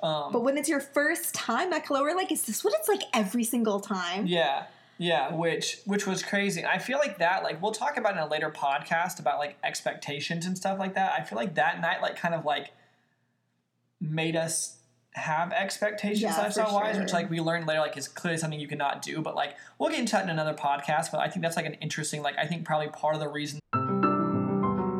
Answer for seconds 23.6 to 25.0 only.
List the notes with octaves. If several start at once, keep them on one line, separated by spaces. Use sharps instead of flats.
C3 E6
G3
D4 E6
E3
C3
G3
E2 C6
F#3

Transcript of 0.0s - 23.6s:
Um, But when it's your first time at we're like, is this what it's like every single time? Yeah. Yeah, which which was crazy. I feel like that like we'll talk about in a later podcast about like expectations and stuff like that. I feel like that night like kind of like made us have expectations Yeah, lifestyle wise, which like we learned later like is clearly something you cannot do. But like we'll get into that in another podcast. But I think that's like an interesting like I think probably part of the reason